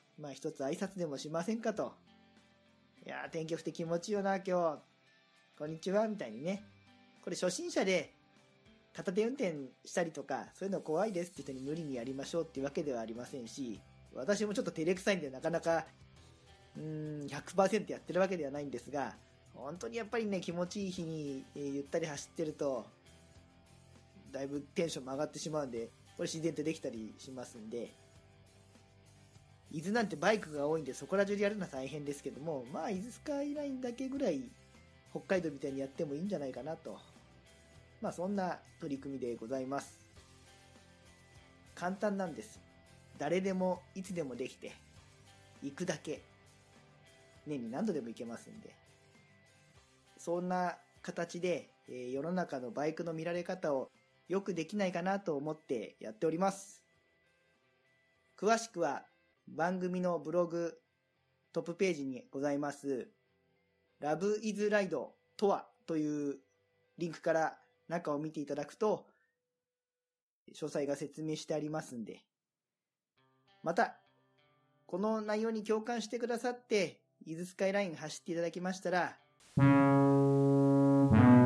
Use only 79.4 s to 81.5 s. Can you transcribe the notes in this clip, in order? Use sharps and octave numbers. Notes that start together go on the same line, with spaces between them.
C#3
A2
B2